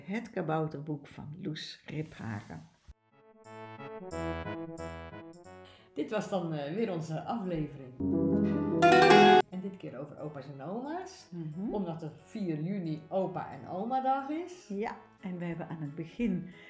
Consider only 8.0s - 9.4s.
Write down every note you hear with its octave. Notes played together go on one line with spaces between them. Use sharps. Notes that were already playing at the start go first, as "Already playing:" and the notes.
Already playing: F#2 C#3 G3
E3
G#3
D4
E3
F4
B3 F#4
G4
G#3 F#4 G#4